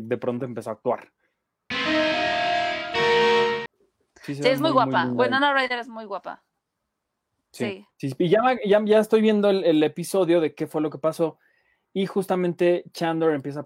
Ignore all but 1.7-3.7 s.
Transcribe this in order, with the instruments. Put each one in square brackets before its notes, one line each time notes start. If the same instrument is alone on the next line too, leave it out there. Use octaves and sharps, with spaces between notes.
[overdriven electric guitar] B3 C4
[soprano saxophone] D#4 [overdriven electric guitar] E4 D#5
[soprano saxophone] F5
[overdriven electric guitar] A3 F#4 [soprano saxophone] A#4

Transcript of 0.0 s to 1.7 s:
de pronto empezó a actuar.